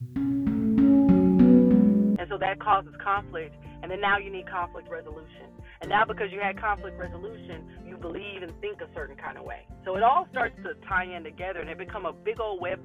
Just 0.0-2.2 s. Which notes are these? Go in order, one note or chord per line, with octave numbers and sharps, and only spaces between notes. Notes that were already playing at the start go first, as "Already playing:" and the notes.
Already playing: B2
C#4
A3
C#4
F#3
B3
G#3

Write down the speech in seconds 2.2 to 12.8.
And so that causes conflict. And then now you need conflict resolution. And now because you had conflict resolution, you believe and think a certain kind of way. So it all starts to tie in together and it become a big old web